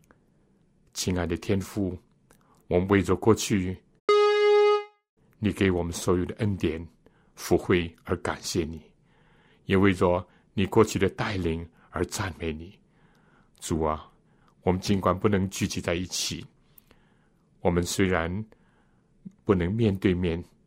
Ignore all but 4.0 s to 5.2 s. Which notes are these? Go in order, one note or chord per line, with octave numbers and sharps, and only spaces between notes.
G#4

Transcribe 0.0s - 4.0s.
亲爱的天父，我们为着过去